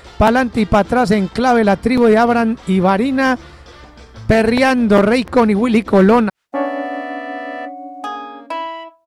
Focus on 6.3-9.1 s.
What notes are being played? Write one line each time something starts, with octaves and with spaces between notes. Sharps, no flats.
B3 C#4 D4 C#5 D5 E5 F#5
A#3 G#4
E4 B5